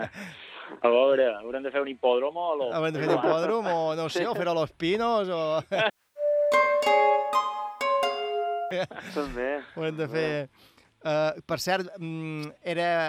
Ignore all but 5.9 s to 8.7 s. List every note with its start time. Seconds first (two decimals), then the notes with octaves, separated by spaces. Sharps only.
6.17 D5
6.52 C5 C#6
6.82 G#4 C#5
7.33 G#5 C6 D#6
7.81 C#5 C6
8.03 G#4 F5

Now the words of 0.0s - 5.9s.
A veure, haurem de fer un hipòdromo o... Haurem de fer un hipòdrom, o no sé, o fer-ho a Los Pinos, o...